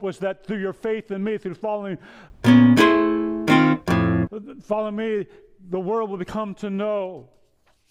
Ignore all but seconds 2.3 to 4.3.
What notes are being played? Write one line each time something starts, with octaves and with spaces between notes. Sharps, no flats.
A#2 B3 C#4
A3 E4 G#4 B4 C5
D#3 C4 F4
F2 A2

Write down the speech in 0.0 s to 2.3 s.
was that through your faith in me, through following,